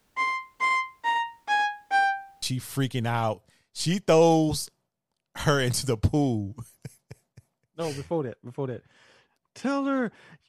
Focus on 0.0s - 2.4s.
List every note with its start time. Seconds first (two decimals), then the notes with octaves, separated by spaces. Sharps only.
0.17 C6
0.61 C6
1.04 A#5
1.48 G#5
1.91 G5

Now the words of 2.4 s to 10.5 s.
She freaking out. She throws her into the pool. No, before that, before that. Tell her